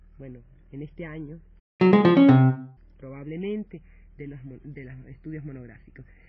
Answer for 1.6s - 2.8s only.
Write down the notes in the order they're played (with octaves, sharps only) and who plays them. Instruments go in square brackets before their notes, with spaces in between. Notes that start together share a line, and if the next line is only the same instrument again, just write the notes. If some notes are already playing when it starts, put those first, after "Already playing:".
[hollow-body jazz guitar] F#3
G#3
F3
C#4
C3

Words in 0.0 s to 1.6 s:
bueno, en este año,